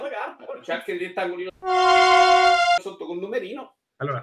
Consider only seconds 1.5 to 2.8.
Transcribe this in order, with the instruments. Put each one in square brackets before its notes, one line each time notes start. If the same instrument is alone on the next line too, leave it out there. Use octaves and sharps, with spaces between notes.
[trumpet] F#4 [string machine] F5 C6
[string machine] F5